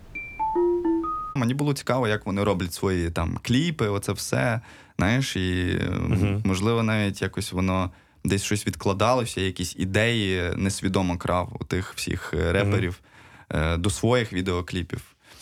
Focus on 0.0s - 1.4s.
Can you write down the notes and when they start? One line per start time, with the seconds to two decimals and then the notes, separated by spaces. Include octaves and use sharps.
0.15 D7
0.39 A5
0.55 F4
0.85 E4
1.04 D#6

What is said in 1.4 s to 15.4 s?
Мені було цікаво, як вони роблять свої там кліпи, оце все. Знаєш, і Мгм. можливо, навіть якось воно десь щось відкладалося, якісь ідеї несвідомо крав у тих всіх е, реперів е, до своїх відеокліпів.